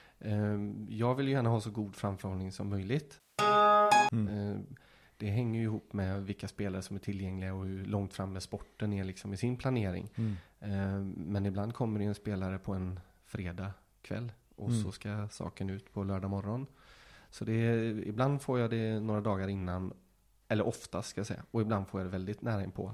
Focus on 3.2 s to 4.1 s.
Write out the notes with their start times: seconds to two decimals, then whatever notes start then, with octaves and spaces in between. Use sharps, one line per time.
3.39 G#3
3.91 G#5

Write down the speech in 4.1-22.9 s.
Mm. Det hänger ju ihop med vilka spelare som är tillgängliga och hur långt framme sporten är liksom i sin planering. Mm. Um, men ibland kommer det en spelare på en fredag kväll och Mm. så ska saken ut på lördag morgon. Så det är, ibland får jag det några dagar innan, eller oftast ska jag säga, och ibland får jag det väldigt nära inpå.